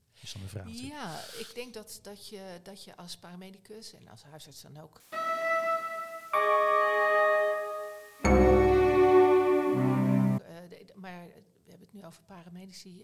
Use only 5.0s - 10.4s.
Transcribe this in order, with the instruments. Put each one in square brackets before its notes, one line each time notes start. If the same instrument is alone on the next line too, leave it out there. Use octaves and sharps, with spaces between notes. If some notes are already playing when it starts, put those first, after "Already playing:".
[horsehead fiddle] E5
[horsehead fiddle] G#4 [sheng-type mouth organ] D#5 [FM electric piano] C#6 D6
[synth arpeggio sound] C2 G#2 C#7 [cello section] D4 F#4
[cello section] C3 G3